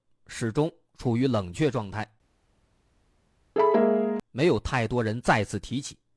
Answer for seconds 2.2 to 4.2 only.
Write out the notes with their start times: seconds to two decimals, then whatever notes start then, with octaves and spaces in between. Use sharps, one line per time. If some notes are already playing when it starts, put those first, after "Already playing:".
3.56 G#4 A4 E5 B5
3.74 G#3 A#3 G#4 A#4 E5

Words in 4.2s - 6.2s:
没有太多人再次提起，